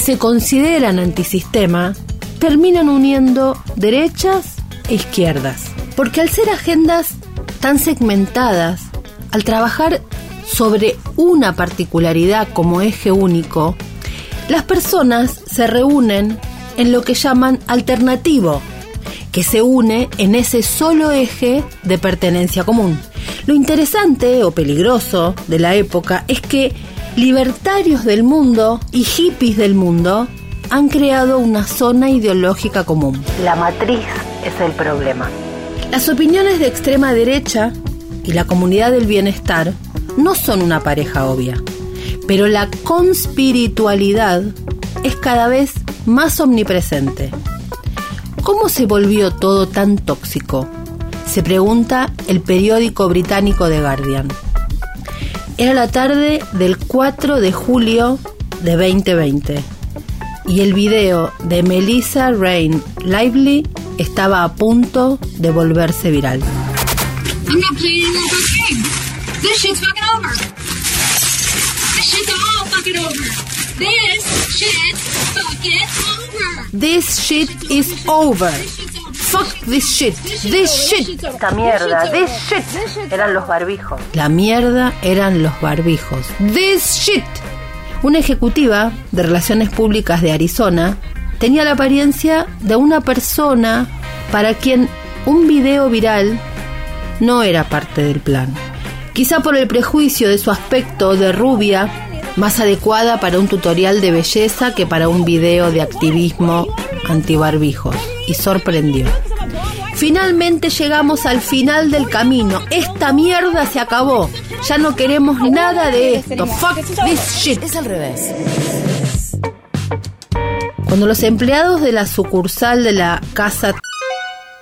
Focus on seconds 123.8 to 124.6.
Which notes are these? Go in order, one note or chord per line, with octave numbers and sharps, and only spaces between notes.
F#6
D#6
C5
F#5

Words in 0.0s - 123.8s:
se consideran antisistema terminan uniendo derechas e izquierdas. Porque al ser agendas tan segmentadas, al trabajar sobre una particularidad como eje único, las personas se reúnen en lo que llaman alternativo, que se une en ese solo eje de pertenencia común. Lo interesante o peligroso de la época es que libertarios del mundo y hippies del mundo han creado una zona ideológica común. La matriz es el problema. Las opiniones de extrema derecha y la comunidad del bienestar no son una pareja obvia, pero la conspiritualidad es cada vez más omnipresente. ¿Cómo se volvió todo tan tóxico? Se pregunta el periódico británico The Guardian. Era la tarde del 4 de julio de 2020 y el video de Melissa Rain Lively estaba a punto de volverse viral. This shit is over. Fuck this shit. This shit. Esta mierda. This shit. Eran los barbijos. La mierda eran los barbijos. This shit. Una ejecutiva de relaciones públicas de Arizona tenía la apariencia de una persona para quien un video viral no era parte del plan. Quizá por el prejuicio de su aspecto de rubia, más adecuada para un tutorial de belleza que para un video de activismo antibarbijos. Y sorprendió. Finalmente llegamos al final del camino. Esta mierda se acabó. Ya no queremos nada de esto. Fuck this shit. Es al revés. Cuando los empleados de la sucursal de la casa